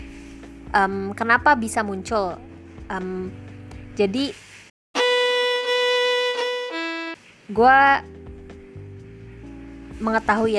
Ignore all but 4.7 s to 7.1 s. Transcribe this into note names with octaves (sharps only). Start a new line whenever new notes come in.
B4
B4
B4
E4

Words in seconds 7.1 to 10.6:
gue mengetahui